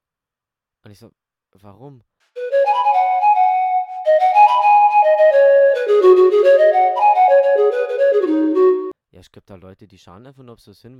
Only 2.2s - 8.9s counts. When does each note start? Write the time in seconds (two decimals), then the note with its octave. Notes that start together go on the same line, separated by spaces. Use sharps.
2.36 B4
2.51 C#5
2.65 G#5
2.74 B5
2.84 G#5
2.93 F#5
3.21 G#5
3.35 F#5
4.05 D#5
4.19 F#5
4.34 G#5
4.48 B5
4.61 G#5
4.90 G#5
5.03 D#5
5.18 D#5
5.32 C#5
5.75 B4
5.88 G#4
6.02 F#4
6.16 F#4
6.31 G#4
6.44 C#5
6.58 D#5
6.73 F#5
6.96 B5
7.00 G#5
7.15 F#5
7.29 C#5
7.43 C#5
7.57 G#4
7.71 B4
7.89 B4
7.98 C#5
8.13 G#4
8.21 F#4
8.27 D#4
8.54 F#4